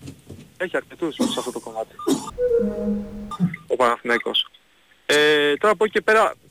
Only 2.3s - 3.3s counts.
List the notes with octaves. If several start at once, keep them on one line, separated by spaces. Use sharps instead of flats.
B4
A#4
G#3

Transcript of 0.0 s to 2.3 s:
Έχει αρκετούς σε αυτό το κομμάτι.